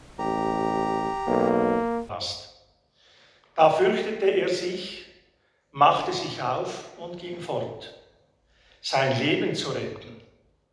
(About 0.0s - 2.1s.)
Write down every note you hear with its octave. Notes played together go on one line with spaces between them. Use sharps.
A1 G4 A#5
B1 A#3